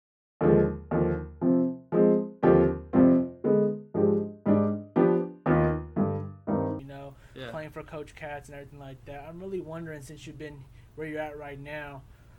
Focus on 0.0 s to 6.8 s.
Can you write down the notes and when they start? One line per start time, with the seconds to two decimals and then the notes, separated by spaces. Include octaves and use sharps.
0.41 D#2 D3 F3 G#3
0.91 D#2 D3 F3
1.41 C3 F3 C4
1.92 F3 G#3 C4
2.43 D#2 D3 F3 C4 G4
2.93 F2 C3 G3 C4 F4
3.44 D3 G#3 B3
3.94 G#2 F3 G#3 D4 G4
4.46 G#2 G3 D4
4.96 F3 B3 D4 G4
5.46 D#2 D#3 B3 F4 B4
5.96 G2 D3 G3
6.47 G2 D#3 G3 C4 D#4